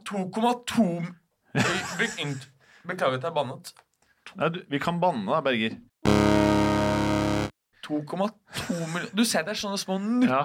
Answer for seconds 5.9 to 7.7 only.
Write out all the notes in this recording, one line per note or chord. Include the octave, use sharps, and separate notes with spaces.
C#2 G#2 D#4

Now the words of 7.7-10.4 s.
2,2 millioner Du ser det er sånne små Ja.